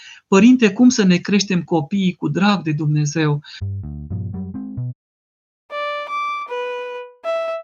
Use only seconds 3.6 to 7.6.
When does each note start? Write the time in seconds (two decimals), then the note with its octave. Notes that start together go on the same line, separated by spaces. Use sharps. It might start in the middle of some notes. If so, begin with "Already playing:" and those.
3.61 G2
3.83 D2
4.10 G2 A#2 F3
4.33 F#2 F#3 G3
4.54 G#3 C4
4.77 B2
5.71 D5
6.09 D6
6.49 B4
7.25 E5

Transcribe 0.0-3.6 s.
Părinte, cum să ne creștem copiii cu drag de Dumnezeu,